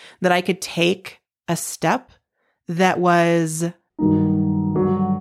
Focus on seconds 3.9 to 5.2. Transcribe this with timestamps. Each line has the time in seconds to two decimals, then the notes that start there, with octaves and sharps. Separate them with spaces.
3.99 G2 D#3 F#3 A#3 D#4
4.75 G2 D3 F#3